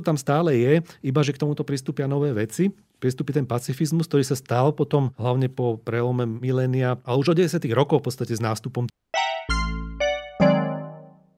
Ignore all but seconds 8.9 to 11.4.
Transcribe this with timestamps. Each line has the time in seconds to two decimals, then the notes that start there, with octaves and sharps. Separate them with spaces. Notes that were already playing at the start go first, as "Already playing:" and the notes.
9.14 E5 F#5 G5 A#5
9.49 A1 C6 F6 C7
10.00 D5 F#5
10.40 D#3 F#3 G#3 C4 D5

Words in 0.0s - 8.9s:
tam stále je, iba že k tomuto pristúpia nové veci pristúpi ten pacifizmus, ktorý sa stal potom hlavne po prelome milénia, ale už od 10 rokov v podstate s nástupom